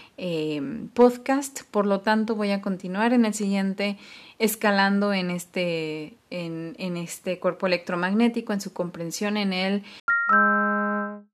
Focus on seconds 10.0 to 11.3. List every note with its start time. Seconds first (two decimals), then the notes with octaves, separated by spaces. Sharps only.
10.08 F6 A#6
10.29 G#3 E6 G6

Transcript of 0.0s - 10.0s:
eh, podcast. Por lo tanto, voy a continuar en el siguiente escalando en este, en, este cuerpo electromagnético, en su comprensión en él,